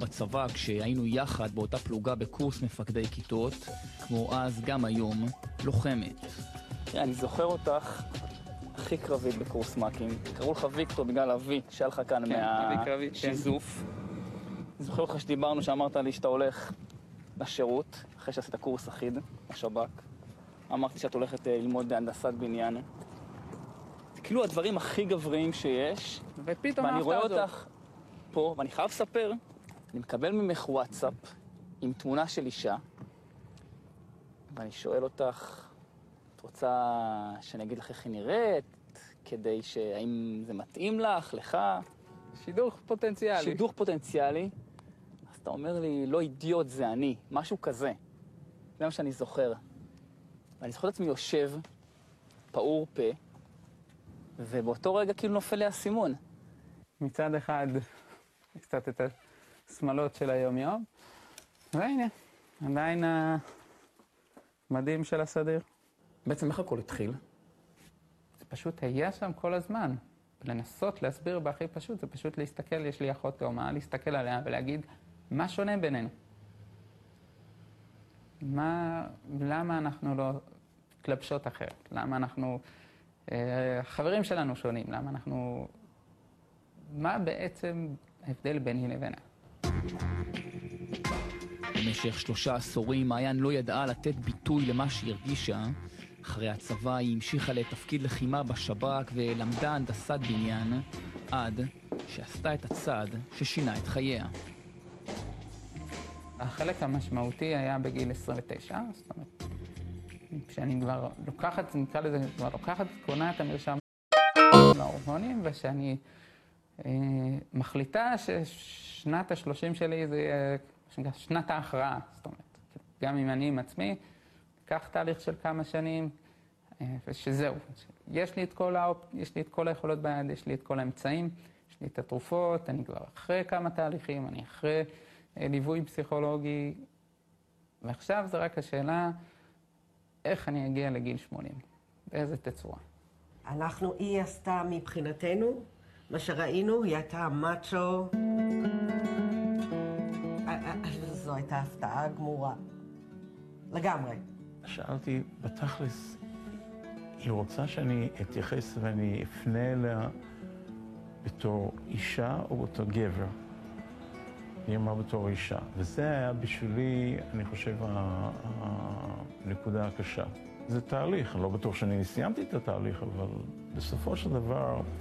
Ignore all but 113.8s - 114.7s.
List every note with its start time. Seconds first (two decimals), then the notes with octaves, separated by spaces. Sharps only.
114.12 D#5 G5
114.36 D#4 A#4 E6
114.53 C#2 F4